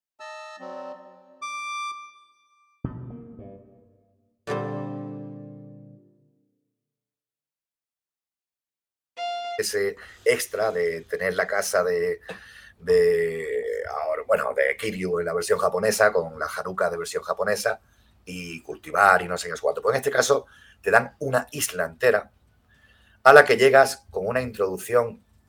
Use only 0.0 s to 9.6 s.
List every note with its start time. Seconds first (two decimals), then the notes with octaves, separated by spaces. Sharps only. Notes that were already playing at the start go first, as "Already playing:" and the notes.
0.20 D#5 A5 E6
0.60 F#3 C4 D5
1.42 D6
2.84 B2
3.10 A#3
3.39 G2
4.47 A#2 D3 G3 C4
9.17 F5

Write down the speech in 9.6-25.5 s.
ese extra de tener la casa de, de, bueno, de Kiryu en la versión japonesa, con la Haruka de versión japonesa, y cultivar y no sé qué es cuánto. Pues en este caso te dan una isla entera a la que llegas con una introducción